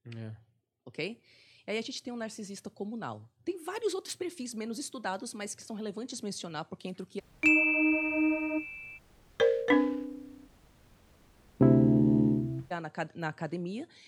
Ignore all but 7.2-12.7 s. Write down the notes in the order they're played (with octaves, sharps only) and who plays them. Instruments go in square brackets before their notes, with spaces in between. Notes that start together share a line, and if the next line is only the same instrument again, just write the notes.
[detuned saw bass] D#4 [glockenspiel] D7 E7
[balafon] A#4 C5 D5
C4 D4 B4
[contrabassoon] D2 [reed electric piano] C3 E4